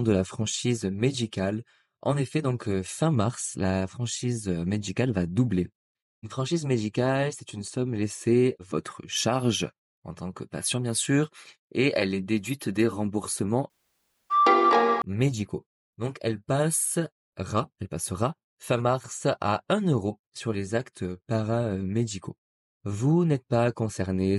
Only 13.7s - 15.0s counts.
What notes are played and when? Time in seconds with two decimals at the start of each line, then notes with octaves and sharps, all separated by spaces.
14.31 D6
14.46 B3 F4 G4
14.71 F#3 A#3 G#5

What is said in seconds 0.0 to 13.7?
de la franchise médicale. En effet, donc euh, fin mars, la franchise médicale va doubler. Une franchise médicale, c'est une somme laissée votre charge en tant que patient bien sûr, et elle est déduite des remboursements